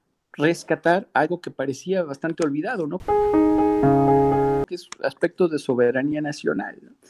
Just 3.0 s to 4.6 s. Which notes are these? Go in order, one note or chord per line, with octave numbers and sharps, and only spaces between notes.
G#4
D#4
G#4
C#3
G#4
G#4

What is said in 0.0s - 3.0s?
rescatar algo que parecía bastante olvidado, ¿no?